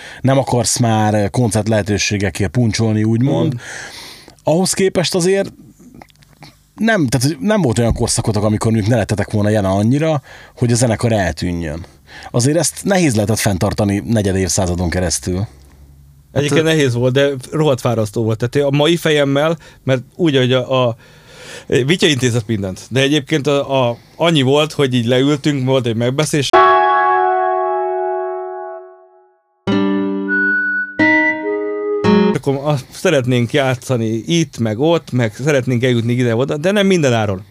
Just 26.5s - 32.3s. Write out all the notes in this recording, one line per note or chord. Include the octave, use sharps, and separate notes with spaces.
F#4 E5 G#5
G3 D4
F#6
D#4 B6
G#4
F#3 G#3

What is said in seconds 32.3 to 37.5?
akkor azt szeretnénk játszani itt, meg ott, meg szeretnénk eljutni ide-oda, de nem minden áron.